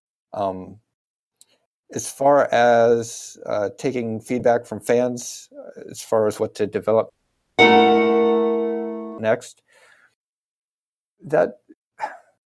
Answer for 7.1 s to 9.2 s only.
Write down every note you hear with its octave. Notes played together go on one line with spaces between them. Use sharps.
A3 E4 A#4 F#5